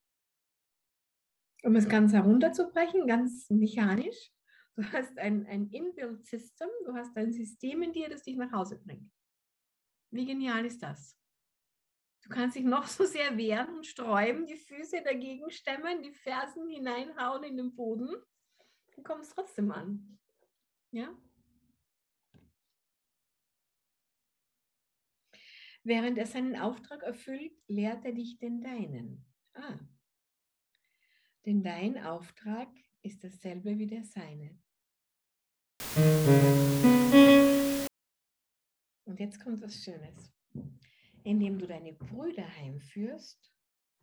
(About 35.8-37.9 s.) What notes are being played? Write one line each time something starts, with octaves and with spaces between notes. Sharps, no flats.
D#3
C#3
B3
C#4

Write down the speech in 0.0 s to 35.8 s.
Um es ganz herunterzubrechen, ganz mechanisch, du hast ein, ein Inbuilt System, du hast ein System in dir, das dich nach Hause bringt. Wie genial ist das? Du kannst dich noch so sehr wehren und sträuben, die Füße dagegen stemmen, die Fersen hineinhauen in den Boden. Du kommst trotzdem an. Ja? Während er seinen Auftrag erfüllt, lehrt er dich den deinen. Ah. Denn dein Auftrag ist dasselbe wie der seine.